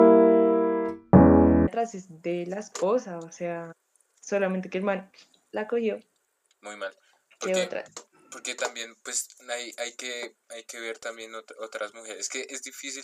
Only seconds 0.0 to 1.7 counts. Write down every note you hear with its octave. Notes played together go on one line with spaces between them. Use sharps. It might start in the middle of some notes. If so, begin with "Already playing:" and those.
Already playing: G3 A#3 E4
E2 E3 G#3 C#4